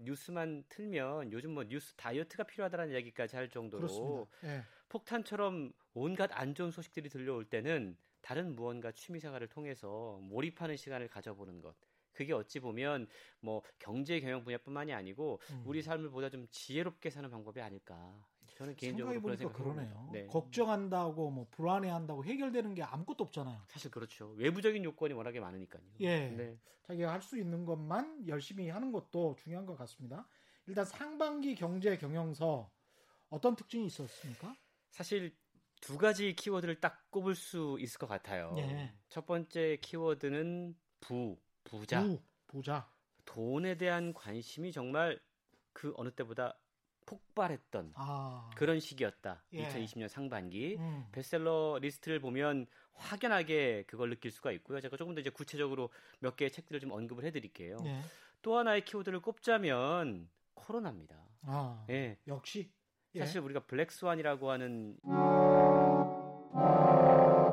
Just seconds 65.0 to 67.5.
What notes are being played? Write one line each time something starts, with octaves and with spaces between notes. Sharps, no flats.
D3 F#3 C#4
D3 D#3 F3 F#3 C4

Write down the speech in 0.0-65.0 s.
뉴스만 틀면 요즘 뭐 뉴스 다이어트가 필요하다는 이야기까지 할 정도로. 예. 폭탄처럼 온갖 안 좋은 소식들이 들려올 때는 다른 무언가 취미 생활을 통해서 몰입하는 시간을 가져보는 것. 그게 어찌 보면 뭐 경제 경영 분야뿐만이 아니고 음. 우리 삶을 보다 좀 지혜롭게 사는 방법이 아닐까. 저는 개인적으로 그런 생각을 그러네요. 네. 걱정한다고 뭐 불안해한다고 해결되는 게 아무것도 없잖아요. 사실 그렇죠. 외부적인 요건이 워낙에 많으니까요. 예. 네. 자기가 할수 있는 것만 열심히 하는 것도 중요한 것 같습니다. 일단 상반기 경제 경영서 어떤 특징이 있었습니까? 사실 두 가지 키워드를 딱 꼽을 수 있을 것 같아요. 예. 첫 번째 키워드는 부, 부자. 부, 부자. 돈에 대한 관심이 정말 그 어느 때보다 폭발했던 아. 그런 시기였다. 예. 2020년 상반기. 음. 베스트셀러 리스트를 보면 확연하게 그걸 느낄 수가 있고요. 제가 조금 더 이제 구체적으로 몇 개의 책들을 좀 언급을 해드릴게요. 예. 또 하나의 키워드를 꼽자면 코로나입니다. 아. 예. 역시. 예. 사실 우리가 black swan이라고 하는